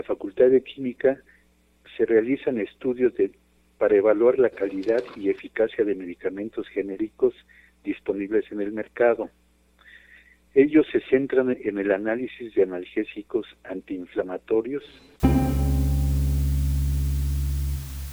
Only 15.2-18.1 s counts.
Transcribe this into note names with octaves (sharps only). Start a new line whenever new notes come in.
C#2 C4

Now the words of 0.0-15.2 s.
Facultad de Química se realizan estudios para evaluar la calidad y eficacia de medicamentos genéricos disponibles en el mercado. Ellos se centran en el análisis de analgésicos antiinflamatorios